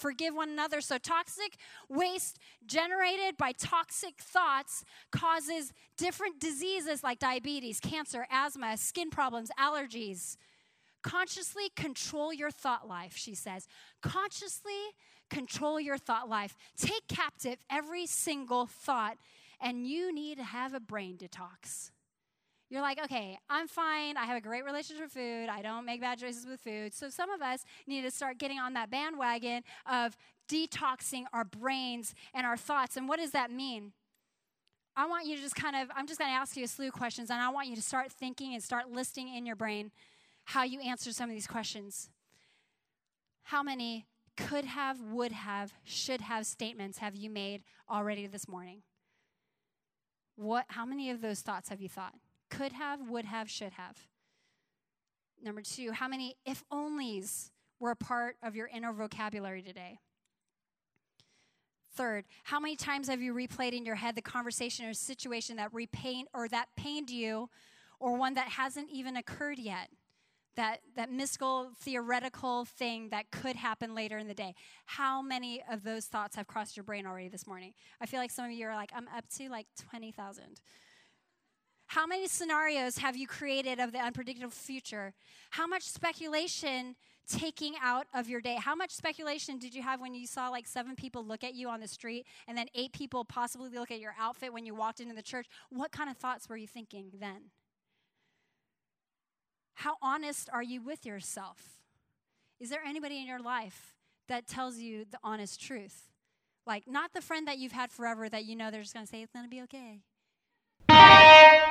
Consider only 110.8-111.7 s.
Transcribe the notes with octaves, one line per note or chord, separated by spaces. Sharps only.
D#4
G4
D#4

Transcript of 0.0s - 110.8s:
forgive one another. So, toxic waste generated by toxic thoughts causes different diseases like diabetes, cancer, asthma, skin problems, allergies. Consciously control your thought life, she says. Consciously control your thought life. Take captive every single thought, and you need to have a brain detox. You're like, okay, I'm fine. I have a great relationship with food. I don't make bad choices with food. So some of us need to start getting on that bandwagon of detoxing our brains and our thoughts. And what does that mean? I want you to just kind of, I'm just going to ask you a slew of questions, and I want you to start thinking and start listing in your brain how you answer some of these questions. How many could have, would have, should have statements have you made already this morning? What, how many of those thoughts have you thought? could have, would have, should have. Number two, how many if onlys were a part of your inner vocabulary today? Third, how many times have you replayed in your head the conversation or situation that repained or that pained you or one that hasn't even occurred yet? That, that mystical, theoretical thing that could happen later in the day. How many of those thoughts have crossed your brain already this morning? I feel like some of you are like, I'm up to like 20,000. How many scenarios have you created of the unpredictable future? How much speculation taking out of your day? How much speculation did you have when you saw like seven people look at you on the street and then eight people possibly look at your outfit when you walked into the church? What kind of thoughts were you thinking then? How honest are you with yourself? Is there anybody in your life that tells you the honest truth? Like, not the friend that you've had forever that you know they're just gonna say, it's gonna be okay.